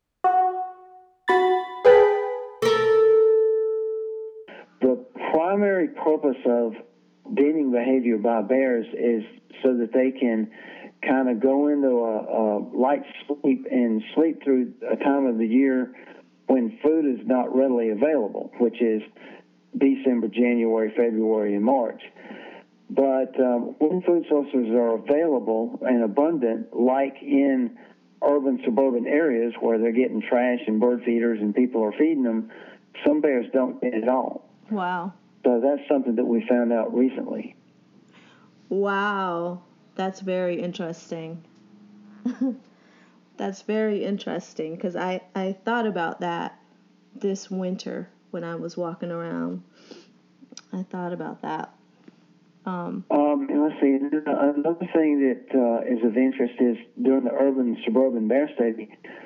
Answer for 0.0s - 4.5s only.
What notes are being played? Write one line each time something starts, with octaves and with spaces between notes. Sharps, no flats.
F#4
F#4 B5 A6
G#4 B4 G5 A5 B5
A4 A#4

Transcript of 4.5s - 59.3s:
The primary purpose of denning behavior by bears is so that they can kind of go into a, a light sleep and sleep through a time of the year when food is not readily available, which is December, January, February, and March. But um, when food sources are available and abundant, like in urban suburban areas where they're getting trash and bird feeders and people are feeding them, some bears don't get it at all. Wow. So that's something that we found out recently. Wow. That's very interesting. That's very interesting because I, I thought about that this winter when I was walking around. I thought about that. Um, um, let's see. Another thing that uh, is of interest is during the urban suburban bear study,